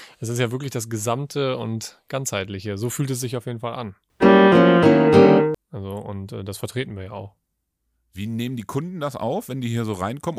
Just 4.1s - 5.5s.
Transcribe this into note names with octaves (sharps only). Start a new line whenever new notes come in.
F#3 G3 A#3 C#4 E4
F3 F#3 A#3 C#4 E4
D#3 F#3 A#3 C#4 E4
D3 G3 A#3 C#4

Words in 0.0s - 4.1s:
es ist ja wirklich das Gesamte und Ganzheitliche. So fühlt es sich auf jeden Fall an.